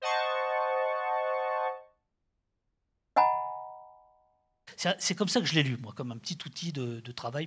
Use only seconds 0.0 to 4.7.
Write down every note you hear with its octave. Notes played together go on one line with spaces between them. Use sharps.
C5 D#5 F#5 A5 C#6
D#5 F#5 G#5 A#5 B5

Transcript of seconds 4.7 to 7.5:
C'est comme ça que je l'ai lu, moi, comme un petit outil de, de travail